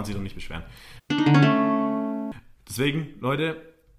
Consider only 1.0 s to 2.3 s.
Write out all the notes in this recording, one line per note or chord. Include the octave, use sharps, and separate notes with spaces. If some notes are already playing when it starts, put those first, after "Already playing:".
D4
D#4
D3
C#4
A3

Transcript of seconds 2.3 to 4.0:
Deswegen, Leute,